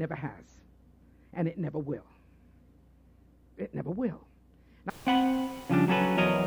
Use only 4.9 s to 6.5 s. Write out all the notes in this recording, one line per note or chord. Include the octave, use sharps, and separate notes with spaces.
C4 F#5 B5
C#3 F3 G3 D4
F#3 C#4 A4 B4
E2 F#3 A#4 C#5 D#5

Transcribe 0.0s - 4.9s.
never has. And it never will. It never will. And